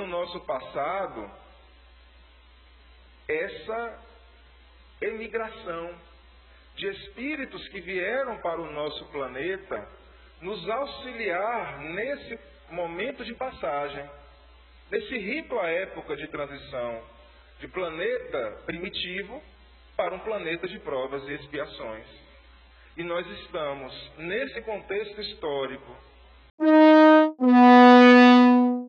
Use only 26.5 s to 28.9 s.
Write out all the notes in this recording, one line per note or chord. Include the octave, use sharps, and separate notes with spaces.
D#4
B3